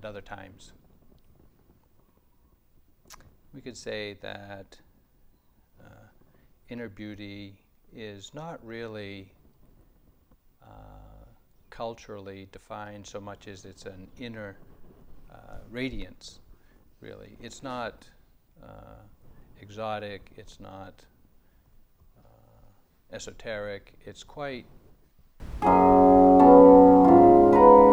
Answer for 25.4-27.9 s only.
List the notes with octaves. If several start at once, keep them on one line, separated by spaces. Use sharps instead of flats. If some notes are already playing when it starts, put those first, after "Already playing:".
F#2 F#3 G#4
B3 C#4 A5
G#2 F4
B4 F#5 A#5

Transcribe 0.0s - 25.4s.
other times we could say that uh, inner beauty is not really uh, culturally defined so much as it's an inner uh, radiance, really. It's not uh, exotic, it's not uh, esoteric, it's quite